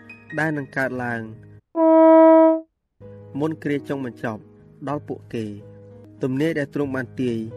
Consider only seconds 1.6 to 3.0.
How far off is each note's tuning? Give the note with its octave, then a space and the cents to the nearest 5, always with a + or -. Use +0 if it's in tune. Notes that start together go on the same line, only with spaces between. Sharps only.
E4 -40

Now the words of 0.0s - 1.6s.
ដែលនឹងកើតឡើង